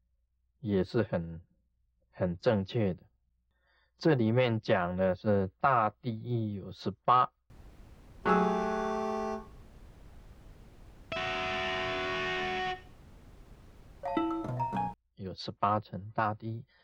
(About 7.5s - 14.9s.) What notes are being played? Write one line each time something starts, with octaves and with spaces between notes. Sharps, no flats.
F#3 A3 G4 G#4 E6
F#4 E5
C#5 F5 A5
E4
E6
G#2 B2
E5 A#5
B1 F#2 G#5